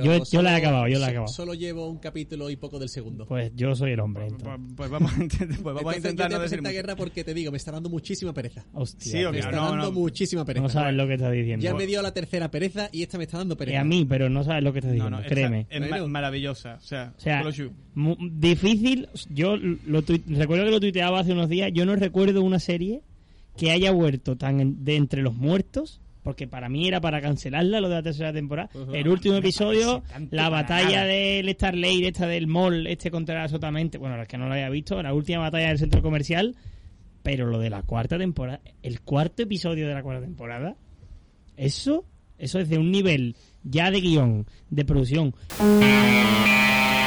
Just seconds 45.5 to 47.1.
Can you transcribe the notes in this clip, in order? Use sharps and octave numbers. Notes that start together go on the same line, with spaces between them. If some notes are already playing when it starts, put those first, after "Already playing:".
G#3
C3
B2
A2
C3